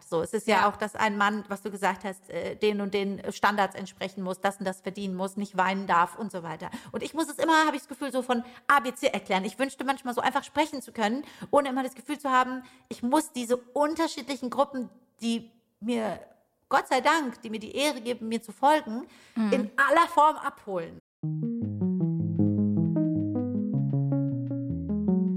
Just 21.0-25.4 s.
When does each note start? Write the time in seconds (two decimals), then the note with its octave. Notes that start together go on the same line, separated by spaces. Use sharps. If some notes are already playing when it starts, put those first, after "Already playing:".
21.23 D#3
21.43 A#3
21.62 G#2
21.81 F#3
22.00 E3
22.19 G#2
22.39 G#2
22.58 G#3
22.77 E3
22.96 D#4
23.15 G#2
23.35 B3
23.55 G#3
23.74 C#3
23.93 C#3
24.12 C#4
24.32 B2
24.51 C#4
24.70 E2
24.89 G#3
25.08 F#3